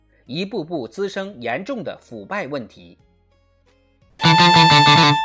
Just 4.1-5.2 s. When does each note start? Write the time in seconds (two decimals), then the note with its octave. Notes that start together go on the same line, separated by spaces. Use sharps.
4.24 E3 A5
4.40 F3
4.56 E3
4.71 D3
4.87 D3
4.98 E3
5.03 D3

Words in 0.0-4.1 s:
一步步滋生严重的腐败问题。